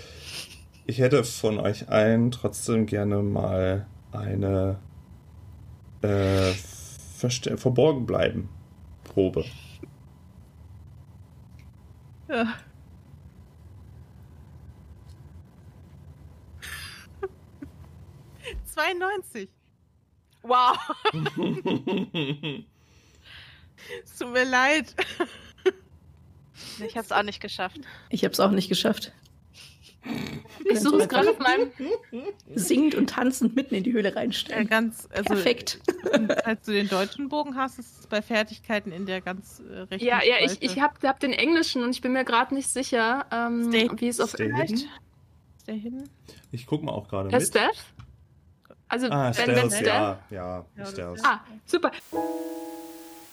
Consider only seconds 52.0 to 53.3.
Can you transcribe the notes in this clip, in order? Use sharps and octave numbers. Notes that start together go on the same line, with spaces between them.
D#4 E4 B4 G#5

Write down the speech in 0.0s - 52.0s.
Ich hätte von euch allen trotzdem gerne mal eine äh, verste- verborgen bleiben Probe. ja. ...92. Wow. Es tut mir leid. Ich habe es auch nicht geschafft. Ich habe es auch nicht geschafft. Ich suche es gerade auf meinem. Singend und tanzend mitten in die Höhle Ja, reinstellen. ganz, also, Perfekt. Falls du den deutschen Bogen hast, ist es bei Fertigkeiten in der ganz äh, rechten Ja, ja, ich, Spalte. ich hab, hab den englischen und ich bin mir gerade nicht sicher, ähm, wie es auf Englisch. Ist? Ich guck mal auch gerade mit. Stealth? Also, Ah, wenn, wenn Stealth, Stealth. ja, ja, Ja, Stealth. Ah, super.